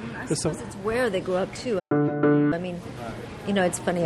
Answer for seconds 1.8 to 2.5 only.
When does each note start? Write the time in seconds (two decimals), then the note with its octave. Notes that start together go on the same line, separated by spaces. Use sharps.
1.91 D3
2.08 D3
2.23 D3